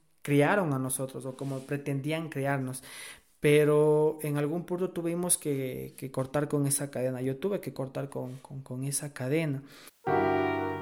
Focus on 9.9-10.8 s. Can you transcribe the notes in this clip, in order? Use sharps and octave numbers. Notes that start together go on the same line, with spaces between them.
G2 D3 E4 F#4 G4 A#4 F#5